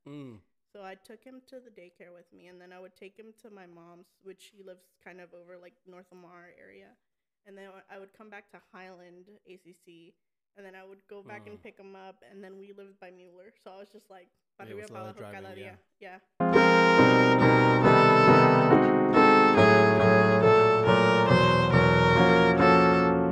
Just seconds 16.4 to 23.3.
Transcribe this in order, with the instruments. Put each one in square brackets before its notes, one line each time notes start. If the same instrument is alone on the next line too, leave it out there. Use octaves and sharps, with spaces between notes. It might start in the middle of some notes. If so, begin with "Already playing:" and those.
Already playing: [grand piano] F3 G#3 C4 F4
[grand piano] F3 G#3 C4 F4 [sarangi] A#4
[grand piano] B2 G3 C4 D#4
[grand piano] B2 G3 C4 D#4 [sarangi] A#4
[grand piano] C3 D#3 G3 B3 D#4 [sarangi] A4
[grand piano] C3 D#3 G3 B3 D#4
G#3 C4 D#4 F#4
[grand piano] G#3 C4 D#4 F#4 [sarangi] A4
[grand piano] A2 F#3 A3 [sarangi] G#4
[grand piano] A2 F#3 A3 [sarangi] G#4
[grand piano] A#2 F#3 A3 [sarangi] A4
[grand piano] A#2 F#3 A3 [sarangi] A#4
[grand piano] E2 B2 F#3 [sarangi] C5
[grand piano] E2 B2 F#3 [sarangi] A#4
[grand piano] F3 A#3 C#4 F#4
[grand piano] F3 A#3 C#4 F#4 [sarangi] A4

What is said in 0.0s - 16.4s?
Mm. So I took him to the daycare with me, and then I would take him to my mom's, which she lives kind of over like North Lamar area, and then I would come back to Highland ACC, and then I would go back Mm. and pick him up, and then we lived by Mueller, so I was just like, Yeah, "Arriba para lot of cada driving, día." yeah,